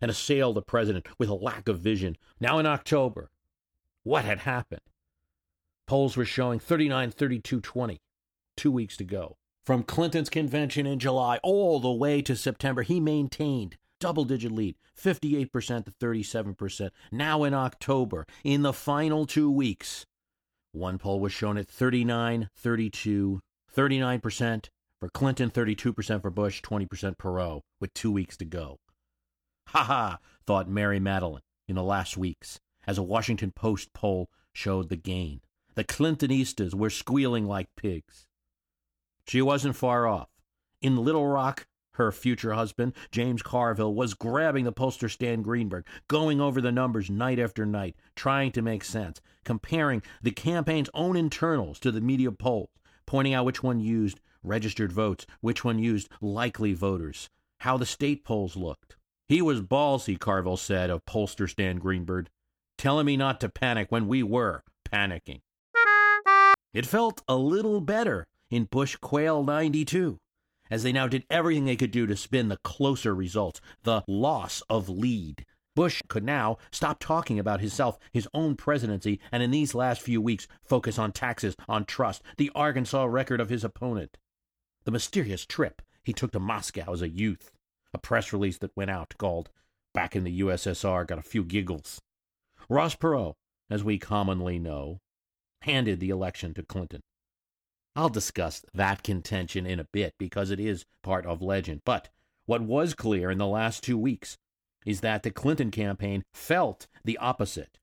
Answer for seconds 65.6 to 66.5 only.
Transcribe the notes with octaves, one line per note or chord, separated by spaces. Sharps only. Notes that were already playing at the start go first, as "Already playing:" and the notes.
A#4
G#4
G4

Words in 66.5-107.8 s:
It felt a little better in Bush Quayle 92, as they now did everything they could do to spin the closer results, the loss of lead. Bush could now stop talking about himself, his own presidency, and in these last few weeks focus on taxes, on trust, the Arkansas record of his opponent. The mysterious trip he took to Moscow as a youth. A press release that went out called Back in the USSR got a few giggles. Ross Perot, as we commonly know, handed the election to Clinton. I'll discuss that contention in a bit because it is part of legend. But what was clear in the last two weeks is that the Clinton campaign felt the opposite.